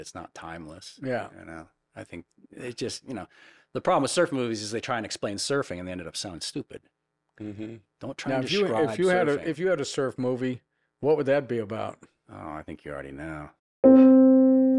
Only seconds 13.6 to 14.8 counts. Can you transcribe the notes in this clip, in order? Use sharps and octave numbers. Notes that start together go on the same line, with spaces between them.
C4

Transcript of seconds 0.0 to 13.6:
It's not timeless. Yeah. You know, I think it just you know, the problem with surf movies is they try and explain surfing and they ended up sounding stupid. Mm-hmm. Don't try Now, and if you if you had a if you had a surf movie, what would that be about? oh, I think you already know.